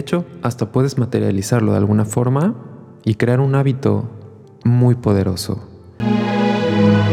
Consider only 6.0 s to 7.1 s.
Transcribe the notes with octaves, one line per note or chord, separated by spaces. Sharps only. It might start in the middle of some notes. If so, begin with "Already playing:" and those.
Already playing: A#2 G#3 G#4
B4
G#2 E3 G#3 B4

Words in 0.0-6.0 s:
hecho, hasta puedes materializarlo de alguna forma y crear un hábito muy poderoso.